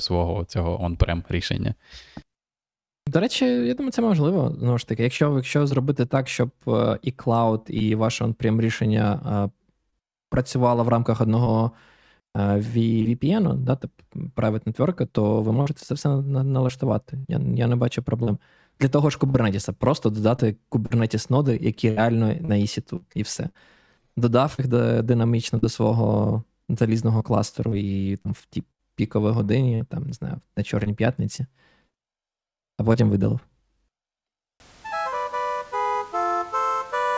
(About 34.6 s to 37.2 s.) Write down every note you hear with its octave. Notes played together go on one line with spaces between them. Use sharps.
A5
E5 G#5
C5
B4 D5
B4 D5
G#4 B4
F4 A4
A4 C5
B4 D5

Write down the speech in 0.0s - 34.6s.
свого цього on-prem рішення. До речі, я думаю, це можливо. Знову ж таки, якщо якщо зробити так, щоб е, і клауд, і ваше on-prem рішення е, працювало в рамках одного е, VPN, да, private network, то ви можете це все налаштувати. Я я не бачу проблем. Для того ж Kubernetes, просто додати Kubernetes ноди, які реально на EC2, і все. Додав їх динамічно до свого залізного кластеру і там, в ті пікові годині, там, не знаю, на Чорній п'ятниці, а потім видалив.